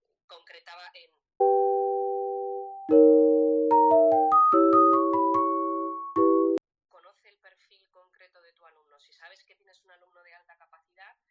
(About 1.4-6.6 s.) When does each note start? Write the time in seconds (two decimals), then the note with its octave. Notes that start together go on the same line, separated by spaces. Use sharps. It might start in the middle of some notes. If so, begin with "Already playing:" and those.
Already playing: G4 B4 G5
2.89 D#4 A#4 C#5
3.71 A#5
3.91 E5
4.12 G5
4.32 D#6
4.52 E4 G4 C#5 E6
4.73 D#6
4.93 C#6
5.13 B5
5.34 C#6
6.16 E4 G4 B4 C#6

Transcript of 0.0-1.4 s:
concretaba en